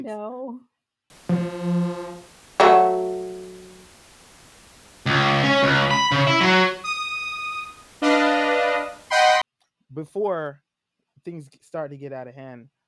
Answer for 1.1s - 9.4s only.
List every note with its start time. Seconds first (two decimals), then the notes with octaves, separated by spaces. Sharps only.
1.29 F3
2.60 F#3 A3 F#4
5.06 C#2
5.43 C#4
5.63 C#2
5.91 B5
6.12 C#3
6.27 E4
6.41 F#3
6.84 D#6
8.02 D4 B4 D#5 F5
9.10 D#5 F#5 G5 B5 C6